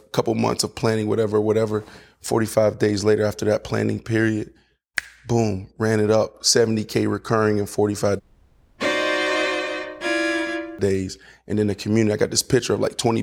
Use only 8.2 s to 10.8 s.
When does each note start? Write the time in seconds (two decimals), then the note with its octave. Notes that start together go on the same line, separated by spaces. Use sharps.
8.80 D#4 F4 F#4 C5 D5 D#5
10.01 E4 F4 D5 G#6